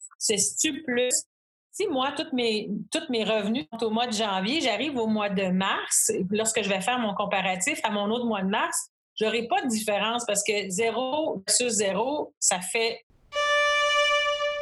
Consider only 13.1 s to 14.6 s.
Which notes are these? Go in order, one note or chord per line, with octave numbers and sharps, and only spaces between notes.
D5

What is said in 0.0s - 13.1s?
se situe plus. Si moi, toutes mes, toutes mes revenus sont au mois de janvier, j'arrive au mois de mars, lorsque je vais faire mon comparatif à mon autre mois de mars, j'aurai pas de différence parce que zéro versus zéro, ça fait